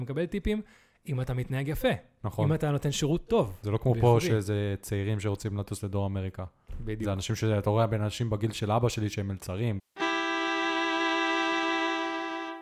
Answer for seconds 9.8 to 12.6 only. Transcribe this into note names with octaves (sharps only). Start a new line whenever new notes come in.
E4 G4